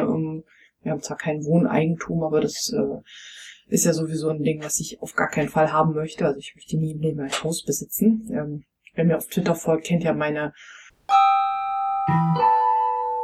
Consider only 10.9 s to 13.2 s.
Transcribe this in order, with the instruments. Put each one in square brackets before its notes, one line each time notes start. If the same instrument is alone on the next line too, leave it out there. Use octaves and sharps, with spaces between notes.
[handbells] G5 D#6 E6
[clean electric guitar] E3 [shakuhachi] B5
[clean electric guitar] B4 A5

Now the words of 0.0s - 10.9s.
Ähm, wir haben zwar kein Wohneigentum, aber das äh, ist ja sowieso ein Ding, was ich auf gar keinen Fall haben möchte. Also ich möchte nie Leben ein Haus besitzen. Ähm, wer mir auf Twitter folgt, kennt ja meine